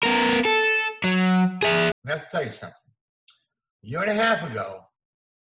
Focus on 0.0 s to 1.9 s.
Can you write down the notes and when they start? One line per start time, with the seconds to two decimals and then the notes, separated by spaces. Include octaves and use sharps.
0.03 B3 A#4
0.45 A4
1.04 F#3
1.62 G#4 E5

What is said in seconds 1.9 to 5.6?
I have to tell you something. A year and a half ago,